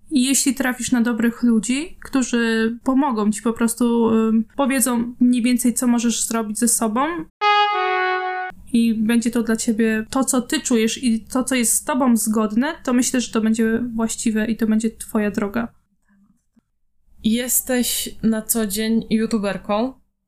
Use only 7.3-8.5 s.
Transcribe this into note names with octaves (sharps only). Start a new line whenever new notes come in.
G#4
F#4